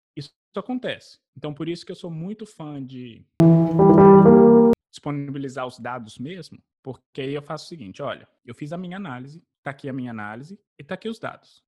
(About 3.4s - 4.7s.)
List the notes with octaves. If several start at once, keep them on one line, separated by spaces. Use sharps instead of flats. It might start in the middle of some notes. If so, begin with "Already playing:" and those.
Already playing: E3
G3
E3
G3
A#3